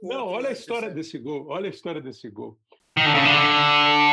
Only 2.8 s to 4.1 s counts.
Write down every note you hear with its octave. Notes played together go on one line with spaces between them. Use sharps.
D#3
D3
C#3
D3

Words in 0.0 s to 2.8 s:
Não, outro olha a história desse gol. Olha a história desse gol.